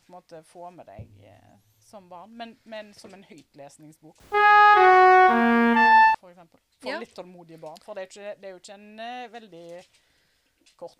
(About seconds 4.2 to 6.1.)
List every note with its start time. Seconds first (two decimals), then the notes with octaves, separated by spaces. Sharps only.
4.33 G#4
4.76 F#4
5.29 A#3
5.75 A5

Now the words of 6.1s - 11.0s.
for eksempel. For Ja. litt tålmodige barn. For det er, ikke, det er jo ikke en eh, veldig kort